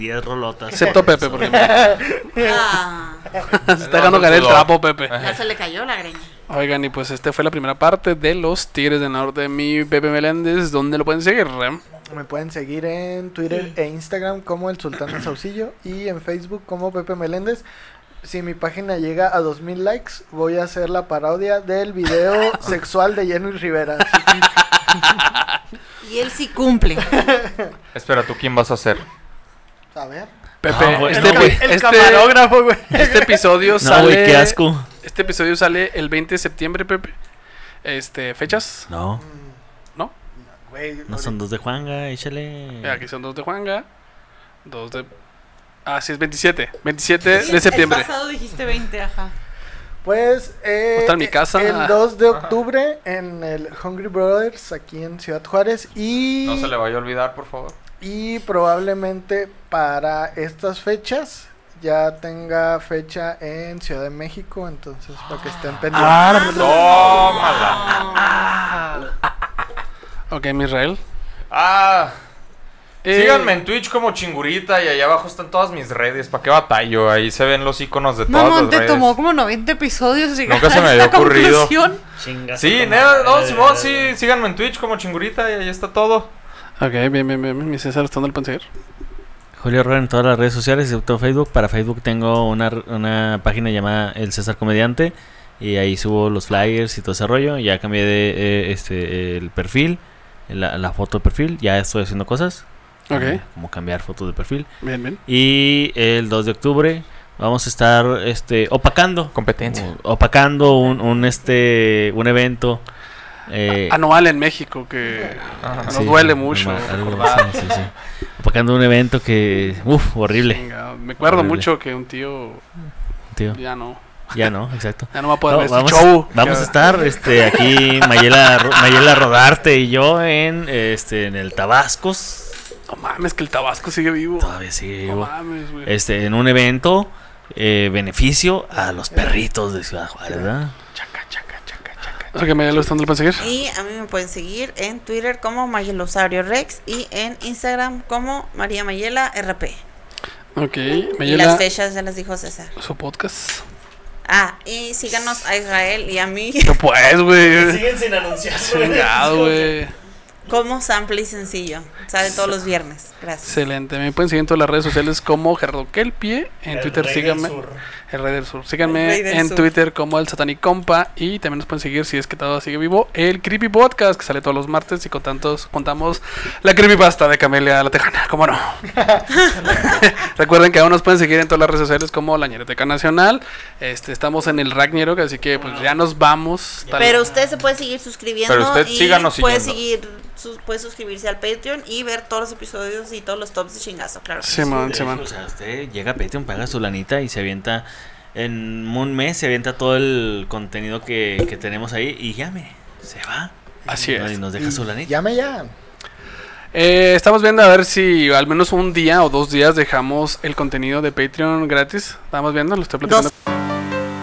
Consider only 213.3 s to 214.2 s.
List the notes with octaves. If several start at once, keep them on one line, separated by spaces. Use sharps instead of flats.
G2 D3 G3 C#5
D5
C5